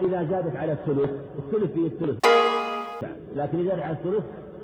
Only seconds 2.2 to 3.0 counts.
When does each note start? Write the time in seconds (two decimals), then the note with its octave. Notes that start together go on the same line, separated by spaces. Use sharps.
2.23 G#3 A#3 G#4 B5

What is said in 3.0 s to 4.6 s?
يعني. لكن إذا زادت على الثلث